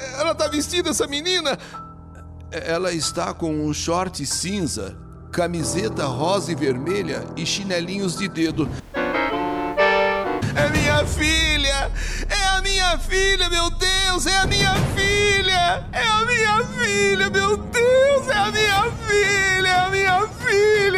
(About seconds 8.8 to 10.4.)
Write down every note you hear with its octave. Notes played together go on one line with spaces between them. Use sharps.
F3 B3 C#4 D4 C#5
C#4 D#4 E4 A#4 C5 E5
D3 F3 F#3 F4 A4
G3 A4 A#4 D5
B2 D3 D#3 F4 F#4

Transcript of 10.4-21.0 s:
É minha filha! É a minha filha, meu Deus! É a minha filha! É a minha filha, meu Deus! É a minha filha! É a minha filha!